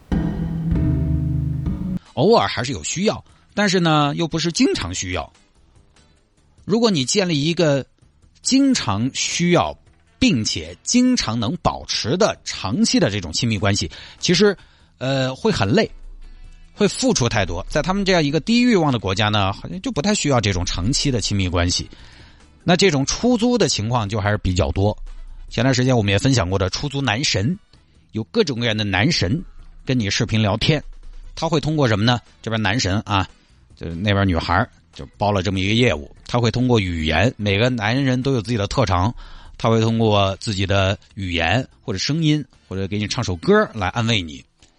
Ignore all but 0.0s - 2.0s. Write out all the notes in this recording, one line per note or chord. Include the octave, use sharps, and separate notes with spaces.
E3
D#2 C3
F#3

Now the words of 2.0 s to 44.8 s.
偶尔还是有需要，但是呢，又不是经常需要。如果你建立一个经常需要。并且经常能保持的长期的这种亲密关系，其实，呃，会很累，会付出太多。在他们这样一个低欲望的国家呢，好像就不太需要这种长期的亲密关系。那这种出租的情况就还是比较多。前段时间我们也分享过的出租男神，有各种各样的男神跟你视频聊天，他会通过什么呢？这边男神啊，就那边女孩就包了这么一个业务，他会通过语言，每个男人都有自己的特长。他会通过自己的语言或者声音，或者给你唱首歌来安慰你，